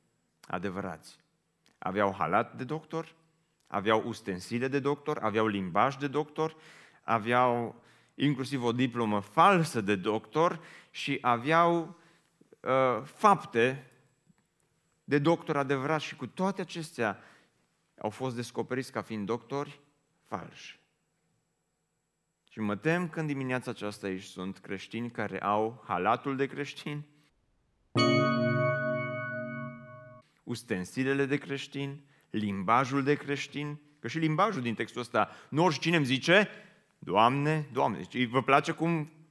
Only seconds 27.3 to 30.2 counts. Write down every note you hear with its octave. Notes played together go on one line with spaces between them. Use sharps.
A#2 C#3 D#5 C#6 F#6 C#7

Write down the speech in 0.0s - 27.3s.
adevărați. Aveau halat de doctor, aveau ustensile de doctor, aveau limbaj de doctor, aveau inclusiv o diplomă falsă de doctor și aveau uh, fapte de doctor adevărat și cu toate acestea au fost descoperiți ca fiind doctori falși. Și mă tem că în dimineața aceasta aici sunt creștini care au halatul de creștini,